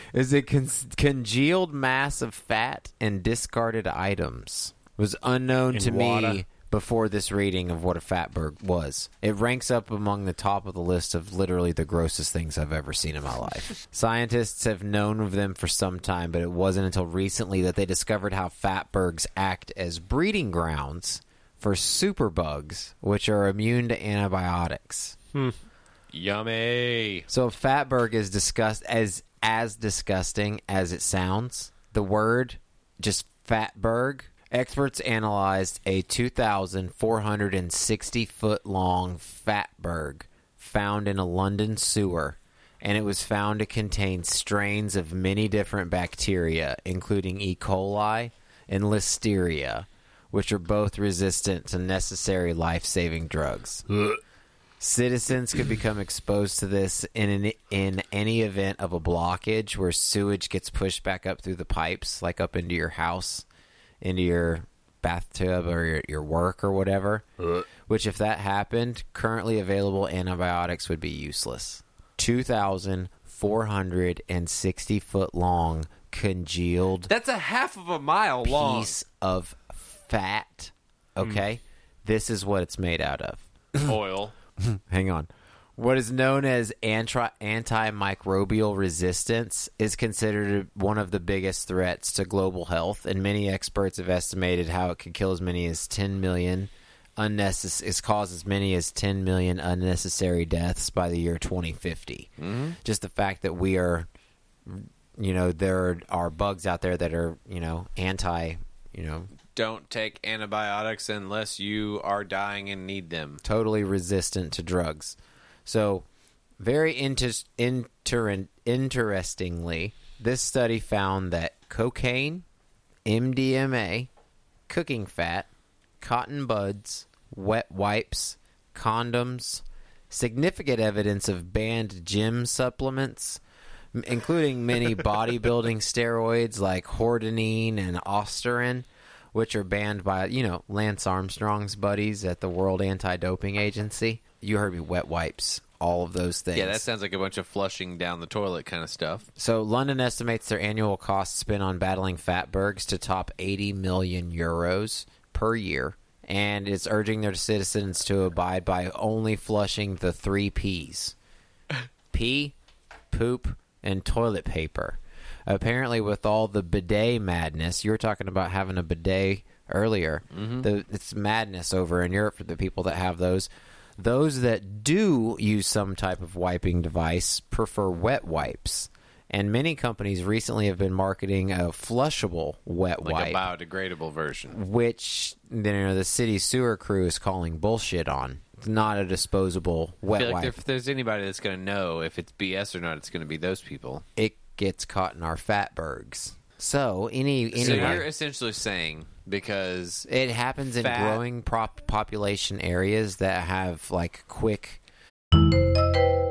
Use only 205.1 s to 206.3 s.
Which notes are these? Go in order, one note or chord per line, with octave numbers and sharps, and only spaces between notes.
E2 D#3 G#3 E4
F1 C5
D#5 E6
B4 C5 G5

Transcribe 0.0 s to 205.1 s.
is a con- congealed mass of fat and discarded items. It was unknown In to water. me before this reading of what a fatberg was. It ranks up among the top of the list of literally the grossest things I've ever seen in my life. Scientists have known of them for some time, but it wasn't until recently that they discovered how fatbergs act as breeding grounds for superbugs, which are immune to antibiotics. Hmm. Yummy. So fatberg is disgust as as disgusting as it sounds. The word just fatberg. Experts analyzed a 2,460 foot long fatberg found in a London sewer, and it was found to contain strains of many different bacteria, including E. coli and Listeria, which are both resistant to necessary life saving drugs. Citizens could become exposed to this in an, in any event of a blockage where sewage gets pushed back up through the pipes, like up into your house, into your bathtub or your, your work or whatever. Uh. Which, if that happened, currently available antibiotics would be useless. Two thousand four hundred and sixty foot long congealed That's a half of a mile long. piece of fat. Okay, hmm. this is what it's made out of. Oil. hang on. What is known as anti- antimicrobial resistance is considered one of the biggest threats to global health, and many experts have estimated how it could kill as many as 10 million unnecessary, cause as many as 10 million unnecessary deaths by the year 2050. Mm-hmm. Just the fact that we are, you know, there are bugs out there that are, you know, anti, you know, Don't take antibiotics unless you are dying and need them. totally resistant to drugs. So, very inter- inter- interestingly, this study found that cocaine, MDMA, cooking fat, cotton buds, wet wipes, condoms, significant evidence of banned gym supplements, including many bodybuilding steroids like hordenine and ostarine, which are banned by, you know, Lance Armstrong's buddies at the World Anti-Doping Agency. You heard me, wet wipes, all of those things. Yeah, that sounds like a bunch of flushing down the toilet kind of stuff. So London estimates their annual cost spent on battling fatbergs to top 80 million euros per year, and it's urging their citizens to abide by only flushing the three P's: pee, poop, and toilet paper. Apparently, with all the bidet madness, you were talking about having a bidet earlier. Mm-hmm. The, it's madness over in Europe for the people that have those. Those that do use some type of wiping device prefer wet wipes. And many companies recently have been marketing a flushable wet Like wipe, a biodegradable version. which you know the city sewer crew is calling bullshit on. It's not a disposable wet like wipe. if there's anybody that's going to know if it's BS or not, it's going to be those people. It gets caught in our fatbergs. So any any So you're essentially saying because it happens in fat- growing prop population areas that have like quick